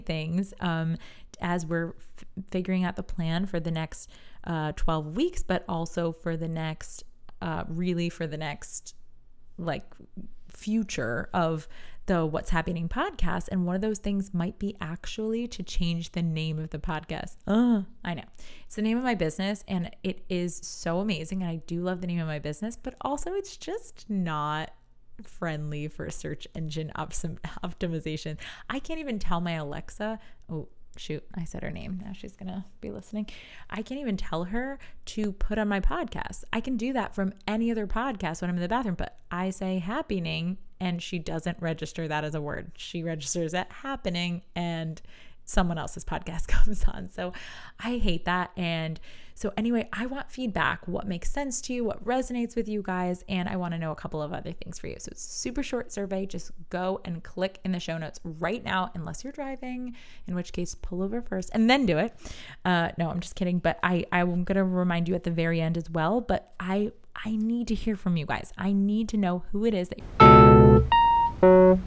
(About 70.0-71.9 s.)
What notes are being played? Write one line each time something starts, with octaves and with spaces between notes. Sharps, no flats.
C#2 B2 A4 E6
A#5
F#3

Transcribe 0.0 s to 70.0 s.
things um, as we're f- figuring out the plan for the next uh, 12 weeks, but also for the next, uh, really for the next like future of the What's Happening podcast. And one of those things might be actually to change the name of the podcast. Uh, I know. It's the name of my business and it is so amazing. And I do love the name of my business, but also it's just not friendly for search engine optimization. I can't even tell my Alexa, oh, shoot, I said her name. Now she's going to be listening. I can't even tell her to put on my podcast. I can do that from any other podcast when I'm in the bathroom, but I say happening and she doesn't register that as a word. She registers it happening and someone else's podcast comes on. So I hate that. And so, anyway, I want feedback. What makes sense to you? What resonates with you guys? And I want to know a couple of other things for you. So, it's a super short survey. Just go and click in the show notes right now, unless you're driving, in which case, pull over first and then do it. Uh, no, I'm just kidding. But I, I'm going to remind you at the very end as well. But I, I need to hear from you guys. I need to know who it is that